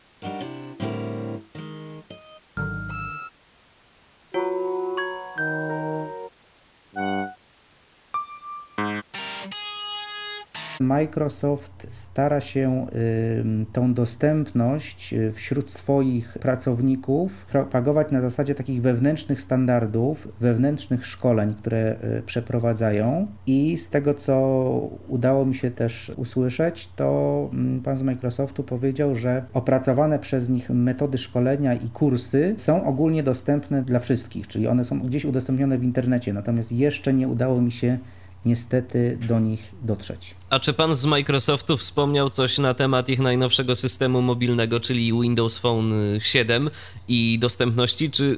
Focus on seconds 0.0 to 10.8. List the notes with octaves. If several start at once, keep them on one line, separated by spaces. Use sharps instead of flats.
G3 D4 D#4 F#4 A#4
C3 D4 E4
A2 D3 G3 C4 E4 A#4
D#3 G#3
D#5
G#1 D3 D#3 F#3 F6
E6
F#3 F4 F#4 B4
C#6 G#6
D#3 G6
A#4
G2 F#5
D6
G#2
G3 A#4
G#4
D#3 A3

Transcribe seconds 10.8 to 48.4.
Microsoft stara się y, tą dostępność y, wśród swoich pracowników propagować na zasadzie takich wewnętrznych standardów, wewnętrznych szkoleń, które y, przeprowadzają. I z tego, co udało mi się też usłyszeć, to y, pan z Microsoftu powiedział, że opracowane przez nich metody szkolenia i kursy są ogólnie dostępne dla wszystkich, czyli one są gdzieś udostępnione w internecie, natomiast jeszcze nie udało udało mi się niestety do nich dotrzeć. A czy pan z Microsoftu wspomniał coś na temat ich najnowszego systemu mobilnego, czyli Windows Phone 7 i dostępności, czy